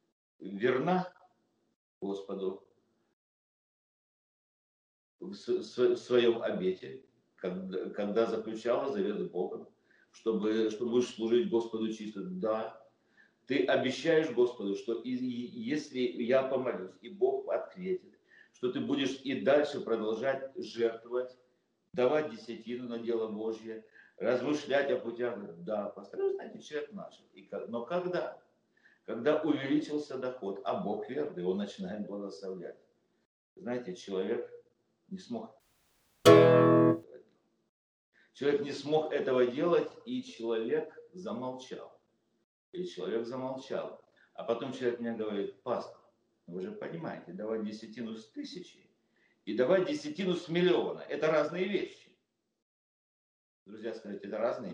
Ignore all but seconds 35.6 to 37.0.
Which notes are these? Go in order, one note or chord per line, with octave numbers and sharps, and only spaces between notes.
B2 E3 G#3